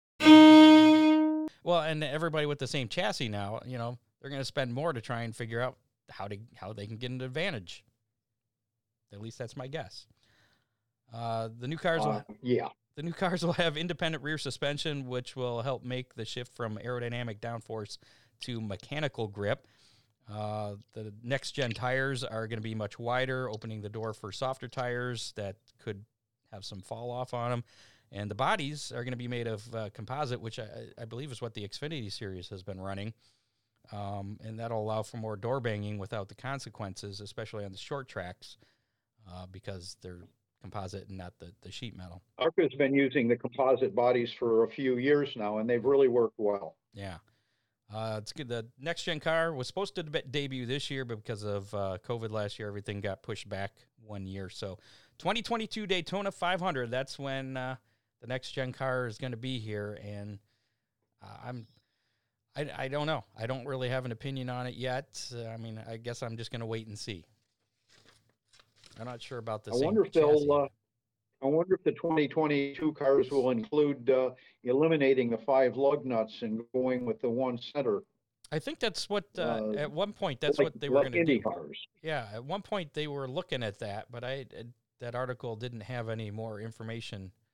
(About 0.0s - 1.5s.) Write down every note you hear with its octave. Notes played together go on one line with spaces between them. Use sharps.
D#4